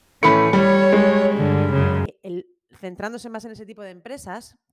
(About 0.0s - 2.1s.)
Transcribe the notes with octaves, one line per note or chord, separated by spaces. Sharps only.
A2 E3 A3 C#4 B5 C#7
G3 C#5
G#3
G2 D3
F#2 C#3